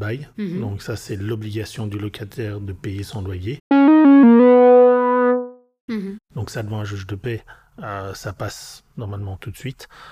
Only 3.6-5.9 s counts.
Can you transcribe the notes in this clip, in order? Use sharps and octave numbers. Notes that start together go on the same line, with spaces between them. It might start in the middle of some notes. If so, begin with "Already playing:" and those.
C#4
D#4
C#4
A#3
B3